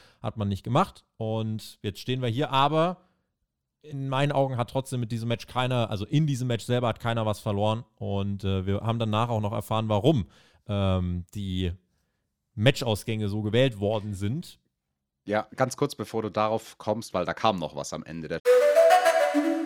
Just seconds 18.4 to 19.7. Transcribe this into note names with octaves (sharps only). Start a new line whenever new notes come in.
B4
D5
E5
F#5
E5
D5
D4
E4